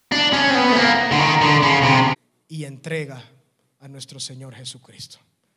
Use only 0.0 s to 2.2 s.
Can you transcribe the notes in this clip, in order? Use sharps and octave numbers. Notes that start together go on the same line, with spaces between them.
D4
C#4
C4
B3
A3
A#3
D3
D#3
D3
C#3
C3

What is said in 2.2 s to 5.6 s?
y entrega a nuestro Señor Jesucristo.